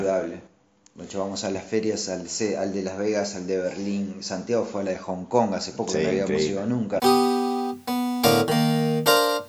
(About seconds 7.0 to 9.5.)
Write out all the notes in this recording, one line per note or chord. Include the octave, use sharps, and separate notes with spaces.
B3 G4 D#6
B3
A2 D3 B3 A#4 F5 D6
D#3 A#3
D4 A#4 C5 F5 A#5